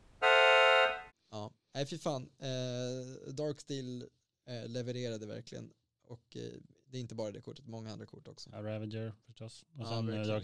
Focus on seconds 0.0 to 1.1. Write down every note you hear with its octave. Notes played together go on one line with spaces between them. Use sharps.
A4 C5 E5 F#5 D#6 F6